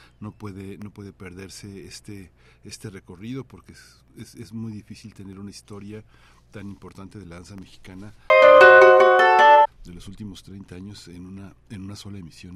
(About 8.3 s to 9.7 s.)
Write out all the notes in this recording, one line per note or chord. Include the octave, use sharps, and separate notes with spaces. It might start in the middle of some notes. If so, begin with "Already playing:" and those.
Already playing: C5 D#5
D4
F#4
F#4
F#4
A4
D4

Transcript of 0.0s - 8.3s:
no puede, no puede perderse este, este recorrido porque es, es, es muy difícil tener una historia tan importante de la danza mexicana